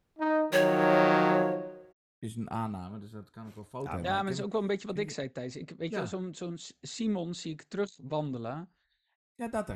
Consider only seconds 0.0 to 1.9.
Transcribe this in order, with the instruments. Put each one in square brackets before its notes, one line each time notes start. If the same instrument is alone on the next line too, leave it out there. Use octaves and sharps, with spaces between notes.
[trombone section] D#4
[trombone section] D#3 F3 F#3 [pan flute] C#5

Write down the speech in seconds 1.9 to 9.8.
is een aanname. Dus dat kan ook wel fout hebben. Ja, maar dat ik is ook wel een beetje wat ik zei, Thijs. Ik, weet je Ja. zo'n zo'n Simon zie ik terugwandelen. Ja, dat er.